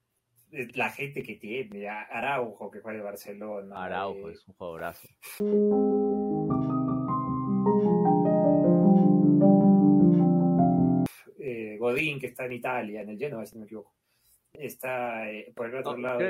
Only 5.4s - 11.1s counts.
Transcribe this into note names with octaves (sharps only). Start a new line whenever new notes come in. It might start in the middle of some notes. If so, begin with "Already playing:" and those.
Already playing: G#3
G#3
C4
G#3
G#3
D#3
C3 D6
C4 D#6
C3 D6
C3 C6
C3
G3
G#3 A#5
F3 G#5
D3 G5
G#3 D#5
D3 D5
F3 C5
G3
D3
D3
G3 D5
G3
D3
F3
C4
C4
C3 F5
C3